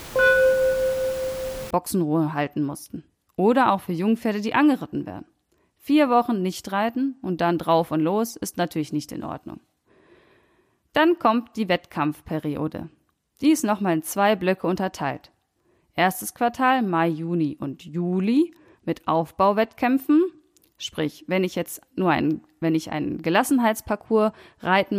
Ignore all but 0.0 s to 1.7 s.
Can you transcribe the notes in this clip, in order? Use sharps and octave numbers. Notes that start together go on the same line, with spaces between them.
C5 F#6